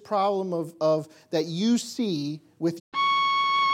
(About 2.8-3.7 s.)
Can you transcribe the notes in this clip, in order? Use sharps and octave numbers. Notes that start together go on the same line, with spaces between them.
C#6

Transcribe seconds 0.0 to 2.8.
problem of, of that you see with